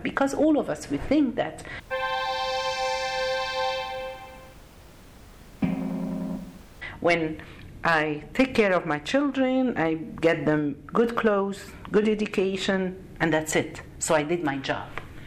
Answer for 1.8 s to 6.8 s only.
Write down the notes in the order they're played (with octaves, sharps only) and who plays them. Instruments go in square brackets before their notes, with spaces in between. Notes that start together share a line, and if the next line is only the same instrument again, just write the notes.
[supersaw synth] C5 G5 A5
[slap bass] F3 F#3 G#3 C4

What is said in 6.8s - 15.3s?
when I take care of my children, I get them good clothes, good education, and that's it. So I did my job.